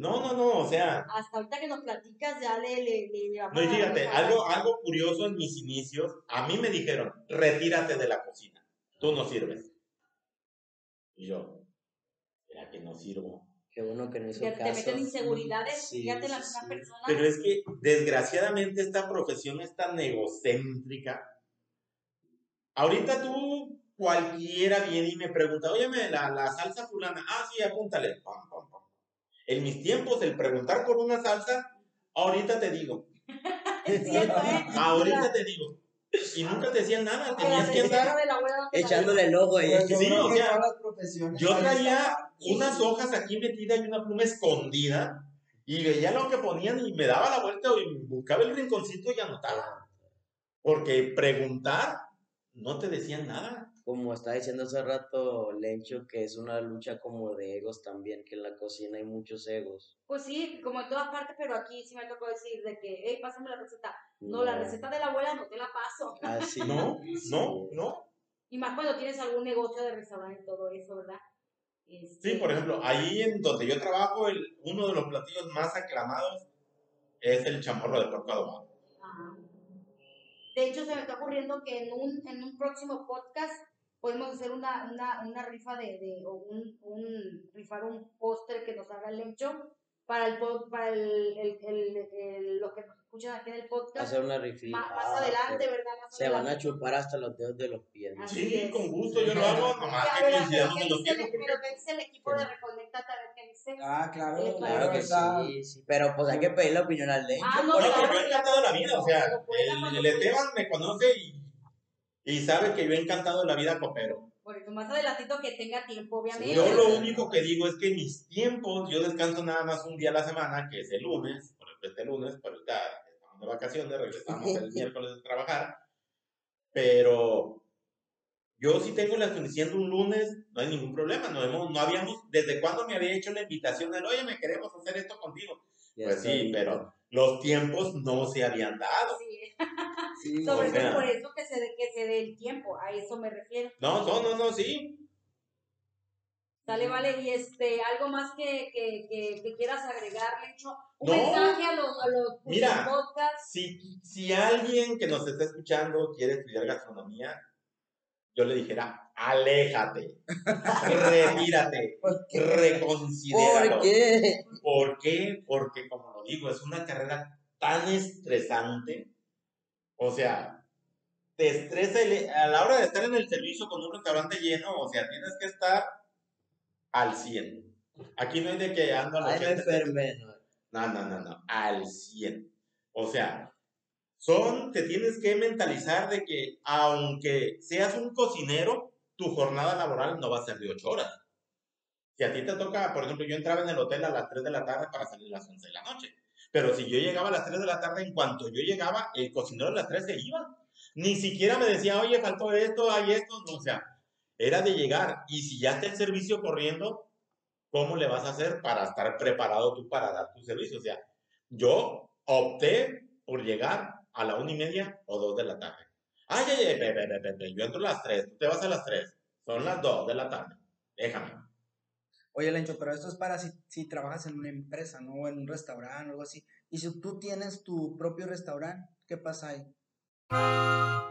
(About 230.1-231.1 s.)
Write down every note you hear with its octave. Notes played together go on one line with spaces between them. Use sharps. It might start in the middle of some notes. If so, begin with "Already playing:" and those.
A#2 C4 F4 G#4 D#6 F6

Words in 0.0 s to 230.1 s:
No, no, no, o sea, Hasta ahorita que nos platicas ya le, le, le, vamos no, y fíjate, algo, algo curioso en mis inicios, a mí me dijeron, retírate de la cocina, tú no sirves. Y yo, ¿será que no sirvo? Qué bueno que no hizo te caso. meten inseguridades, Sí, fíjate la sí, misma sí. persona. Pero es que, desgraciadamente, esta profesión es tan egocéntrica. Ahorita tú, cualquiera viene y me pregunta, óyeme, la, la salsa fulana, ah, sí, apúntale. Pam, pam, pam. En mis tiempos, el preguntar por una salsa, ahorita te digo, Es cierto, ¿eh? ahorita te digo. Y nunca te decían nada, tenías que andar. Echándole el ojo ahí. Pues yo Sí, o sea, Yo traía unas hojas aquí metidas y una pluma escondida y veía lo que ponían y me daba la vuelta y buscaba el rinconcito y anotaba. Porque preguntar no te decían nada. Como estaba diciendo hace rato Lencho, que es una lucha como de egos también, que en la cocina hay muchos egos. Pues sí, como en todas partes, pero aquí sí me tocó decir de que, hey, pásame la receta. No, la receta de la abuela no te la paso. Así. No, no, no. Y más cuando tienes algún negocio de restaurante y todo eso, ¿verdad? Este, Sí, por ejemplo, ahí en donde yo trabajo, el, uno de los platillos más aclamados es el chamorro de porco adobado. Ajá. De hecho, se me está ocurriendo que en un, en un próximo podcast podemos hacer una, una, una rifa de, de o un, un, rifar un póster que nos haga el lencho para el pod- para el, el, el, el- los que nos escuchan aquí en el podcast. Hacer una rifita. Ma- más, Ah, adelante, ¿verdad? Más Se van a adelante. chupar hasta los dedos de los pies. ¿no? Así Sí, es. con gusto yo lo hago, nomás que coincidamos ¿qué en los dice el, tiempos. porque- pero ¿qué dice el equipo de Reconectate? A ver qué dice. Ah, claro, Sí, Claro que está- sí, sí. Pero pues hay que pedir la opinión al Lencho. Ah, no, porque- No, pero yo he encantado la vida, o sea, el Esteban me conoce y, y sabe que yo he encantado la vida copero. Por eso, más adelantito que tenga tiempo, obviamente. Yo lo único que digo es que mis tiempos, yo descanso nada más un día a la semana, que es el lunes, por ejemplo, este lunes, pero ahorita estamos de vacaciones, regresamos el miércoles de trabajar, pero yo sí tengo la diciendo un lunes, no hay ningún problema, no, hemos, no habíamos, ¿desde cuándo me había hecho la invitación de, oye, me queremos hacer esto contigo? Pues sí, pero los tiempos no se habían dado. Sí, Sí, sobre o sea. todo por eso que se, dé- que se dé el tiempo, a eso me refiero. No, no, no, no, sí. Sale, vale, y este, algo más que, que, que, que quieras agregar, Lencho. Un No. mensaje a los, a los Mira. podcasts. Si, si alguien que nos está escuchando quiere estudiar gastronomía, yo le dijera, aléjate, retírate, ¿Por qué? reconsidéralo. ¿Por qué? ¿Por qué? Porque, como lo digo, es una carrera tan estresante. O sea, te estresa el- a la hora de estar en el servicio con un restaurante lleno, o sea, tienes que estar al 100. Aquí no hay de que ando al Ay, me 80. enfermé. ¿no? No, no, no, no, al 100. O sea, son, te tienes que mentalizar de que aunque seas un cocinero, tu jornada laboral no va a ser de 8 horas. Si a ti te toca, por ejemplo, yo entraba en el hotel a las 3 de la tarde para salir a las 11 de la noche. Pero si yo llegaba a las 3 de la tarde, en cuanto yo llegaba, el cocinero a las 3 se iba. Ni siquiera me decía, oye, faltó esto, hay esto. No, o sea, era de llegar. Y si ya está el servicio corriendo, ¿cómo le vas a hacer para estar preparado tú para dar tu servicio? O sea, yo opté por llegar a la una y media o dos de la tarde. Ay, ay, ay, yo entro a las tres, tú te vas a las tres, son las dos de la tarde, déjame. Oye, Lencho, pero esto es para si, si trabajas en una empresa, ¿no? O en un restaurante o algo así. Y si tú tienes tu propio restaurante, ¿qué pasa ahí?